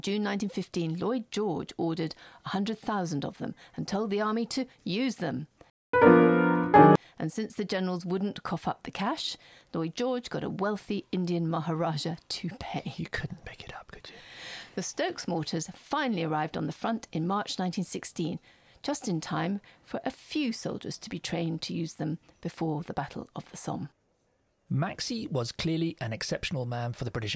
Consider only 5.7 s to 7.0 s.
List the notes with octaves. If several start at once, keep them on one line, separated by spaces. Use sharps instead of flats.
B4
F3 B3 D4 A#4
D#3 F#3 D4 G#4